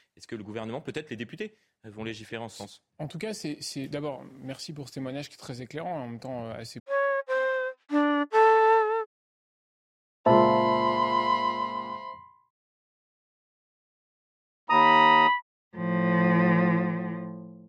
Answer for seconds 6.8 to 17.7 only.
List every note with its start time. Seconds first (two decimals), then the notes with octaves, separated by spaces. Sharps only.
6.88 C#5
7.28 C5
7.91 D4
8.32 A4
10.26 C#2 A#2 C5 E5 A5 B5 C6
14.70 D#2 A#5 B5 D#6
15.77 A2 F3